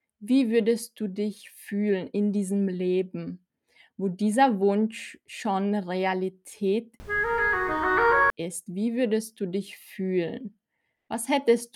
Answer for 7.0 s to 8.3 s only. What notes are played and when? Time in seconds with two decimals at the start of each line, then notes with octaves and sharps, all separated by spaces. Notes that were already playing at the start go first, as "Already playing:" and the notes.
7.09 G#4
7.24 A#4
7.38 G#4
7.53 F#4
7.69 D#4
7.83 F#4
7.98 A#4
8.12 C#5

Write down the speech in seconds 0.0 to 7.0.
Wie würdest du dich fühlen in diesem Leben, wo dieser Wunsch schon Realität